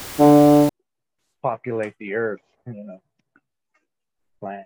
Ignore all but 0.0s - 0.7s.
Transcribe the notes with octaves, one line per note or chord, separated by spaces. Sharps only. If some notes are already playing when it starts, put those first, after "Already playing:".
D3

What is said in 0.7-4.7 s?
Populate the earth, you know. Plan.